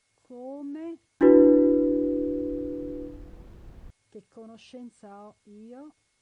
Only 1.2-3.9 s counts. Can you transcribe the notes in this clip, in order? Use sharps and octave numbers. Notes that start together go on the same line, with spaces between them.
D4 E4 F#4 B4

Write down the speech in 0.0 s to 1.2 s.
come,